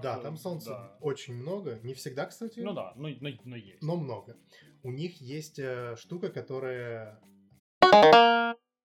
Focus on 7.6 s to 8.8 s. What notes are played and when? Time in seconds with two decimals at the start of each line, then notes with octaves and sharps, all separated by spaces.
7.82 F#4
7.92 G#3
8.03 D#3
8.13 A#3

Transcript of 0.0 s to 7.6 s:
Да, там солнца Да. очень много. Не всегда, кстати, Ну да, но, но, но есть. но много. У них есть э, штука, которая